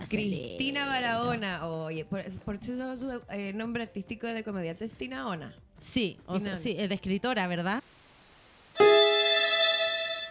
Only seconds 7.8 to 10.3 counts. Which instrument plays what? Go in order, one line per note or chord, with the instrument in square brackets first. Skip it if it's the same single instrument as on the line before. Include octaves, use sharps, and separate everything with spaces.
[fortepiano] G#4 [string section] E5 A6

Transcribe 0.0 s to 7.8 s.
Cristina. Barahona. Oye, por, por eso su eh, nombre artístico de comediante es Tina Ona. Sí, o sea, sí, de escritora, ¿verdad?